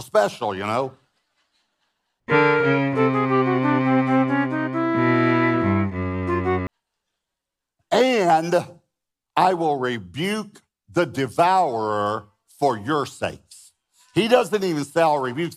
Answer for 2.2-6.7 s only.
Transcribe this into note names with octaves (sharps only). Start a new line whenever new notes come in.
D3 A#4
C#3
C3 A4
G#4
G4
F#4
D4
C4
C4
C#4
D#4
E4
B2
G2
F#2
F4
F#4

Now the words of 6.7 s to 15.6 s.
And I will rebuke the devourer for your sakes. He doesn't even say, I'll rebuke